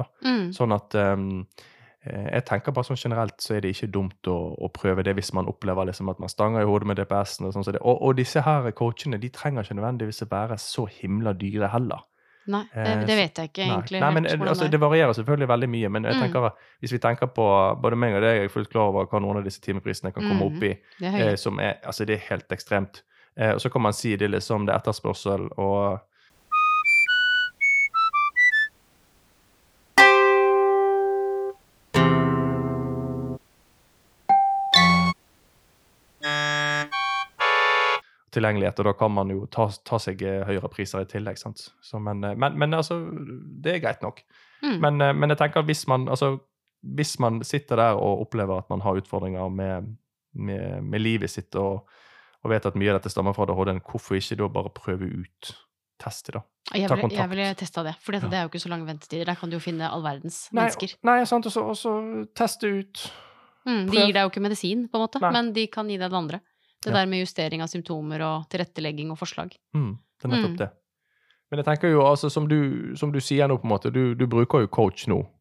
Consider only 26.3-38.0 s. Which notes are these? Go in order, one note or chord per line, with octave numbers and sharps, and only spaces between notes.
D#6
D7
F#6
C#7
E6
D6
B6
A6
G4 C5
E2 C3
G5
F2 F3 C#6 A6 B6
D3 G#6 A#6
G5 C#6
G#4 A4 B4 C#5 D5 F5